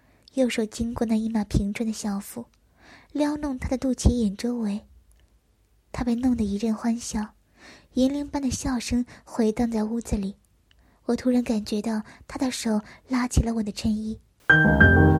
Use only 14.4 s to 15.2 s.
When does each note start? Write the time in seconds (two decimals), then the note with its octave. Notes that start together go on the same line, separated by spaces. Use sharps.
14.50 D#3 G6
14.65 C#2
14.80 F1 G6
14.96 D#3